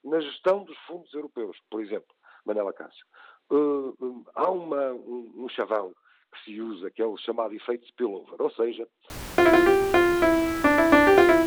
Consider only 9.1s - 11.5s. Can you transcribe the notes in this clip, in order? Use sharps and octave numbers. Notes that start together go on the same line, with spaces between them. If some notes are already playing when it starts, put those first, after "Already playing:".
F4
E4
F4
G4
F4
E4
D4
E4
D4
G4
F4
E4